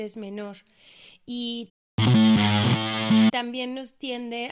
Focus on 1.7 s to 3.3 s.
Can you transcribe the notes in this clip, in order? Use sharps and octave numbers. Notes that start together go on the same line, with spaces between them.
A2
B2
A2
G#2
B2
A2
A2